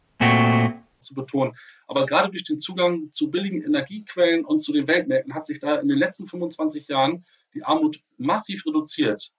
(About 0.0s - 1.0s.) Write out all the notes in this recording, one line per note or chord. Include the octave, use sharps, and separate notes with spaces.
A#2 A3 C4 F#4